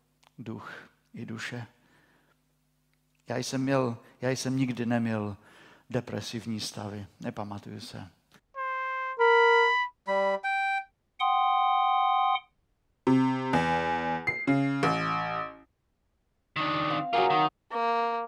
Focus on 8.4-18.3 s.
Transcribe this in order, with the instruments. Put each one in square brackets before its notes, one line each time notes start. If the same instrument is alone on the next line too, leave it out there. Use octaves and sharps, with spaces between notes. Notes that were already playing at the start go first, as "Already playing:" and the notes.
[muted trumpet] C5
[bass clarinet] A#4 [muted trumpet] B5
[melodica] G3 B5
G5
[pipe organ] F#5 G5 C6 D#6
[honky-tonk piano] C3
E2
C7
C#3
A1
[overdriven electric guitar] D#3 D4
[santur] C4 F5
[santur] F#3 A#3 [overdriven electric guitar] F4 G#4
[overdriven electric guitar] D#3
[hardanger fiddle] A#3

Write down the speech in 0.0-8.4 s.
duch i duše. Já jsem, měl, já jsem nikdy neměl depresivní stavy, nepamatuju se.